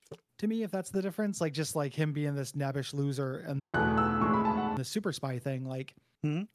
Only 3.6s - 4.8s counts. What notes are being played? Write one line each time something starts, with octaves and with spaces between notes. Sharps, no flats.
E2 B2 A3 F#6
E6
A2 E3 G#3 C#6
B5
A5
F#5